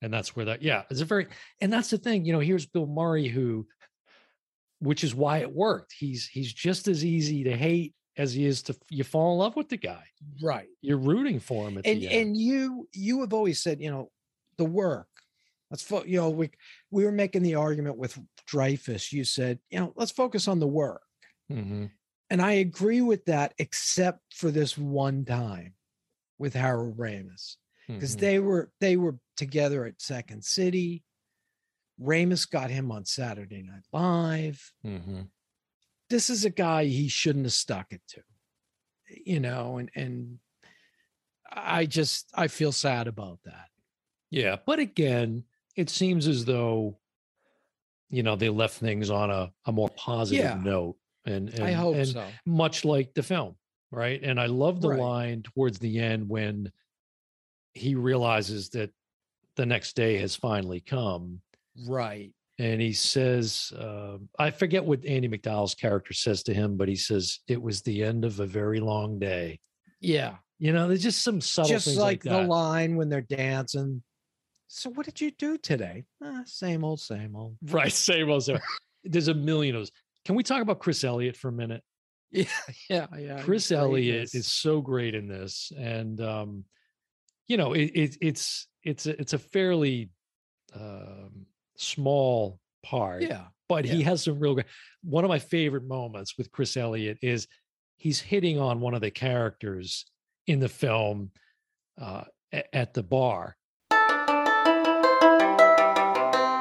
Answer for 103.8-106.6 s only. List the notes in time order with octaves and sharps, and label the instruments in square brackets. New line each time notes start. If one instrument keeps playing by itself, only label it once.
[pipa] A4
D4
D4
A4
E4
E4
C5
E4
G3
E5
G3
G3
C3
C4